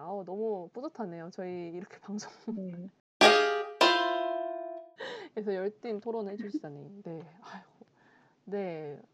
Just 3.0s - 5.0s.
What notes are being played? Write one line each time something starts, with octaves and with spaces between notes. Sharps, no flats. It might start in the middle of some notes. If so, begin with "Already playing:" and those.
G4 G#4 D#5 F5
E4 F4 C5